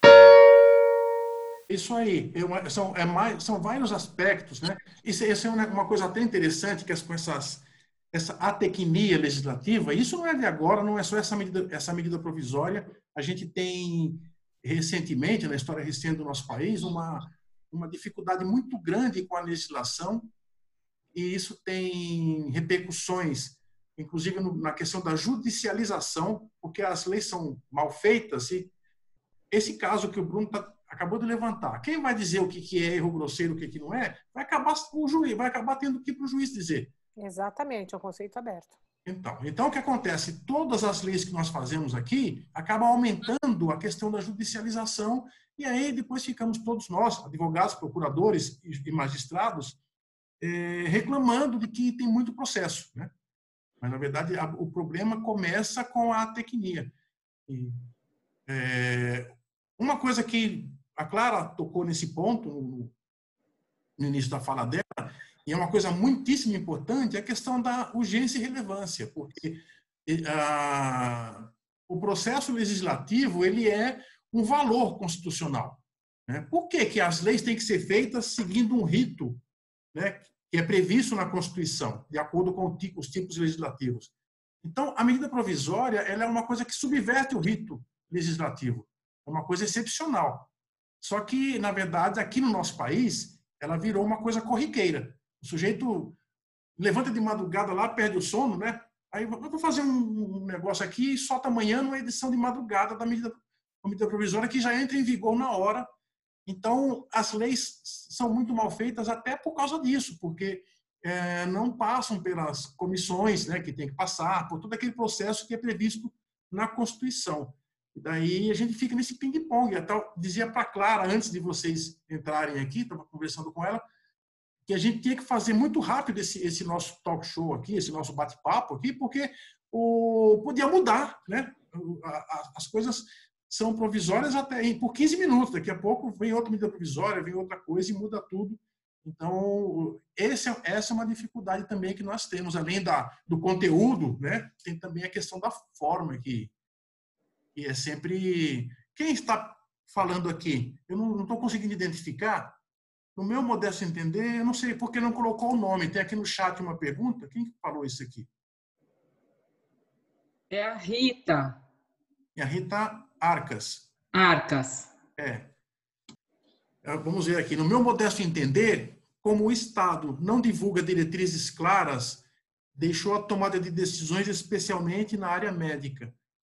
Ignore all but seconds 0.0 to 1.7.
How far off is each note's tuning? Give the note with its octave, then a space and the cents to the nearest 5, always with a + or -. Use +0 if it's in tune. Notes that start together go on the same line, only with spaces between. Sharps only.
A#4 +0 C#5 +30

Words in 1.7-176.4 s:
isso aí. Eu, são, é mais, são vários aspectos, né? Isso, isso é uma coisa até interessante que as, com essas, essa atecnia legislativa, isso não é de agora, não é só essa medida, essa medida provisória. A gente tem recentemente, na história recente do nosso país, uma, uma dificuldade muito grande com a legislação, e isso tem repercussões, inclusive no, na questão da judicialização, porque as leis são mal feitas e esse caso que o Bruno tá, acabou de levantar, quem vai dizer o que, que é erro grosseiro, o que, que não é, vai acabar o juiz, vai acabar tendo que ir para o juiz dizer. Exatamente, é um conceito aberto. Então, então, o que acontece? Todas as leis que nós fazemos aqui acabam aumentando a questão da judicialização, e aí depois ficamos todos nós, advogados, procuradores e magistrados, é, reclamando de que tem muito processo. Né? Mas, na verdade, a, o problema começa com a tecnia. E, é, uma coisa que a Clara tocou nesse ponto no, no início da fala dela, e é uma coisa muitíssimo importante, é a questão da urgência e relevância, porque a, o processo legislativo ele é um valor constitucional. Né? Por que, que as leis têm que ser feitas seguindo um rito né, que é previsto na Constituição, de acordo com os tipos legislativos? Então, a medida provisória ela é uma coisa que subverte o rito legislativo. É uma coisa excepcional. Só que, na verdade, aqui no nosso país, ela virou uma coisa corriqueira. O sujeito levanta de madrugada lá, perde o sono, né? Aí eu vou fazer um negócio aqui e solta amanhã uma edição de madrugada da medida, da medida provisória que já entra em vigor na hora. Então, as leis são muito mal feitas até por causa disso, porque é, não passam pelas comissões né, que tem que passar, por todo aquele processo que é previsto na Constituição. E daí a gente fica nesse ping-pong. Até dizia para Clara, antes de vocês entrarem aqui, estava conversando com ela, que a gente tinha que fazer muito rápido esse, esse nosso talk show aqui, esse nosso bate-papo aqui, porque o, podia mudar, né? As coisas são provisórias até por 15 minutos. Daqui a pouco vem outra medida provisória, vem outra coisa e muda tudo. Então, esse, é, essa é uma dificuldade também que nós temos, além da, do conteúdo, né? Tem também a questão da forma que, e é sempre. Quem está falando aqui? Eu não estou conseguindo identificar. No meu modesto entender, eu não sei porque não colocou o nome. Tem aqui no chat uma pergunta. Quem falou isso aqui? É a Rita. É a Rita Arcas. Arcas. É. é. Vamos ver aqui. No meu modesto entender, como o Estado não divulga diretrizes claras, deixou a tomada de decisões, especialmente na área médica